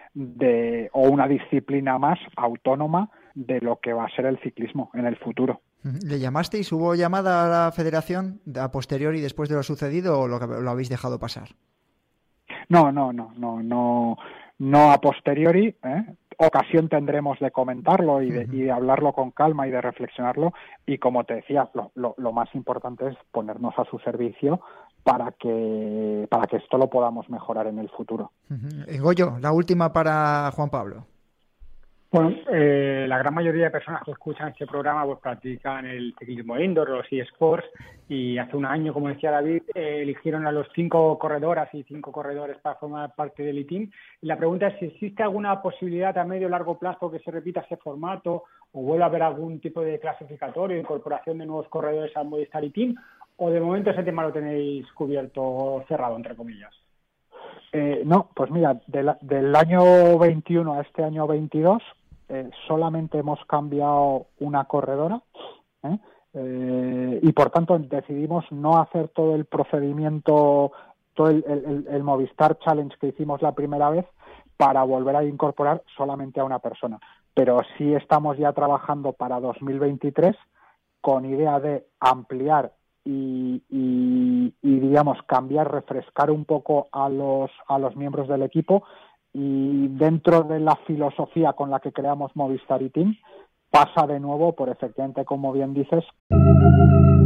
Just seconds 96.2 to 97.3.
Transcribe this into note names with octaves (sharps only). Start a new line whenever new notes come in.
F2 C#3 E3 G3 E5
F5
E5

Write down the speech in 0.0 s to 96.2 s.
de o una disciplina más autónoma de lo que va a ser el ciclismo en el futuro. ¿Le llamasteis? ¿Hubo llamada a la federación a posteriori después de lo sucedido o lo, lo habéis dejado pasar? No, no, no, no, no, no a posteriori. ¿eh? Ocasión tendremos de comentarlo y de, hablarlo con calma y de reflexionarlo. Y como te decía, lo, lo, más importante es ponernos a su servicio para que, para que esto lo podamos mejorar en el futuro. Goyo, la última para Juan Pablo. Bueno, eh, la gran mayoría de personas que escuchan este programa pues practican el ciclismo indoor, los eSports, y hace un año, como decía David, eh, eligieron a los cinco corredoras y cinco corredores para formar parte del ITIM. Y la pregunta es si existe alguna posibilidad a medio o largo plazo que se repita ese formato o vuelva a haber algún tipo de clasificatorio, incorporación de nuevos corredores al Movistar ITIM, o de momento ese tema lo tenéis cubierto, cerrado, entre comillas. Eh, no, pues mira, del año 21 a este año 22 eh, solamente hemos cambiado una corredora ¿eh? Eh, y por tanto decidimos no hacer todo el procedimiento, todo el, Movistar Challenge que hicimos la primera vez para volver a incorporar solamente a una persona. Pero sí estamos ya trabajando para 2023 con idea de ampliar y, y, y, digamos cambiar, refrescar un poco a los, a los miembros del equipo y dentro de la filosofía con la que creamos Movistar y Team pasa de nuevo por efectivamente, como bien dices,